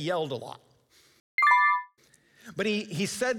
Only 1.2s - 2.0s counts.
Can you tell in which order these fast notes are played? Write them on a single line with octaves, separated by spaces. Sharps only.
C7 D6 A6 B5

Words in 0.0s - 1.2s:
yelled a lot.